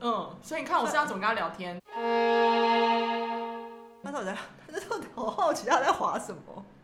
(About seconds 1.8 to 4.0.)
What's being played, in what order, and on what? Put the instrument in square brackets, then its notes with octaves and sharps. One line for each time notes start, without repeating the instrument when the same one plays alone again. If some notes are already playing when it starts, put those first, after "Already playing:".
[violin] A#3 G#4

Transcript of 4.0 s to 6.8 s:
他到底在，他到底好好奇他在滑什么？